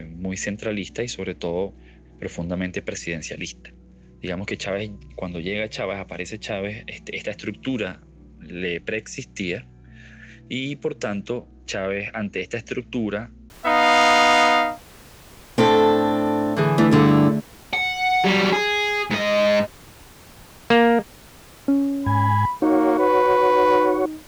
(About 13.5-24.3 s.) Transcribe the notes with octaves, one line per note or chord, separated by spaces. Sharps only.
B3 D#4 F5
A2 C4 D4 A4
D3 E3 G#4
E3 A3 D4
G2 D3 E4
F#5
F#3 G3
G#4
G#2 D#5
A#3
C#4
G#2 G#5 B5
A#3 D#4 F#4 C#5
B4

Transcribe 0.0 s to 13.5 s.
muy centralista y sobre todo profundamente presidencialista. Digamos que Chávez, cuando llega Chávez, aparece Chávez, este, esta estructura le preexistía y por tanto Chávez ante esta estructura